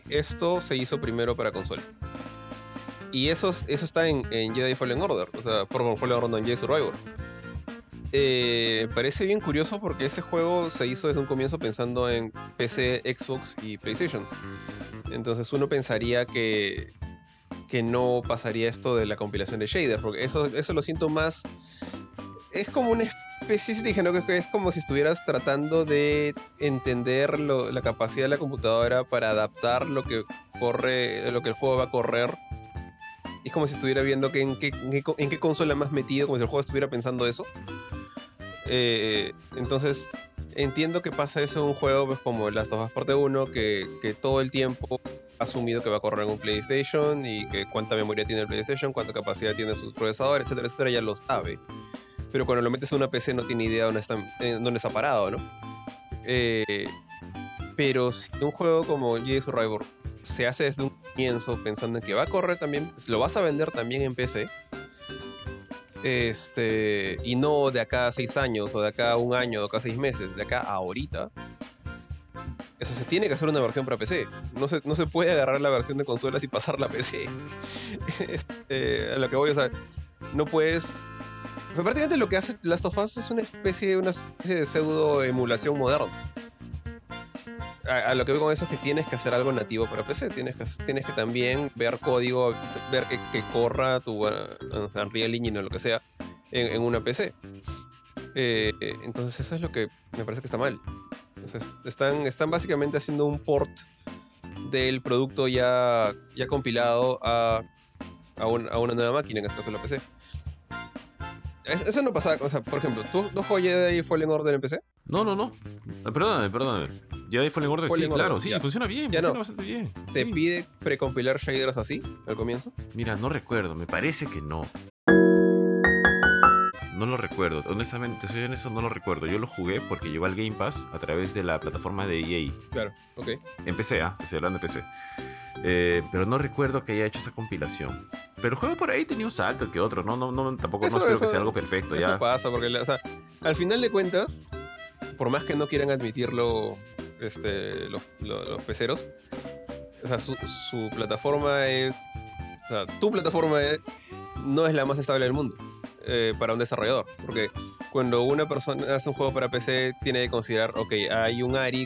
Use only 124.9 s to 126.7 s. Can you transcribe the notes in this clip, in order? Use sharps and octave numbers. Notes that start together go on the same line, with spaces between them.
F#3 A#3 E4 G#6
A#6
G#6
F#6
E6